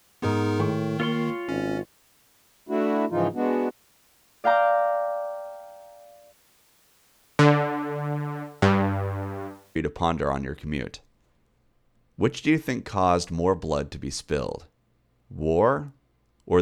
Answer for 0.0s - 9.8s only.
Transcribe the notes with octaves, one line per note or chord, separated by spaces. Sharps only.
G#2 B3 D#4 G#4 A#4 C6
A2 D#3 G5 C#6
A#3 F4 C#5 C6
G#1 C#4
A3 D4 E4 F#4
G#2 C#3 E3 F3 D#4 F4
G#3 B3 D4 F#4
D5 F5 G5 A#5 D6
D3
G2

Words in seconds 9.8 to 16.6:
you to ponder on your commute. Which do you think caused more blood to be spilled? War or